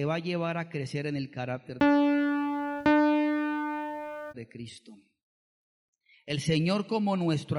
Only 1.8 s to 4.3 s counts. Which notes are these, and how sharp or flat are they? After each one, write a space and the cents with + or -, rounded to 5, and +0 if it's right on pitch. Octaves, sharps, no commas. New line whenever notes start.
D4 -35
D4 +30